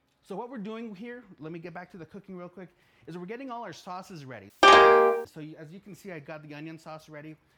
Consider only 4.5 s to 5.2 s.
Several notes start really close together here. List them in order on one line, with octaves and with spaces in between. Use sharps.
G4 G#3 A#3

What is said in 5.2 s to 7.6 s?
So as you can see, I got the onion sauce ready.